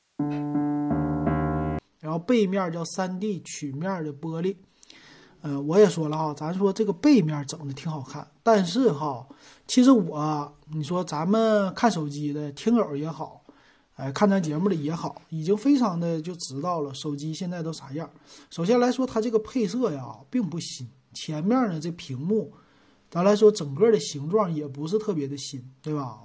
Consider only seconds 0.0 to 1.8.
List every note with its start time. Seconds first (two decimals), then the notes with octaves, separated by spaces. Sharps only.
0.19 D3
0.55 D3
0.90 D#2
1.26 D#2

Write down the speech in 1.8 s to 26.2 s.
然后背面叫三 D 曲面的玻璃，呃，我也说了哈，咱说这个背面整的挺好看，但是哈，其实我你说咱们看手机的听友也好，哎，看咱节目的也好，已经非常的就知道了手机现在都啥样。首先来说，它这个配色呀并不新，前面呢这屏幕，咱来说整个的形状也不是特别的新，对吧？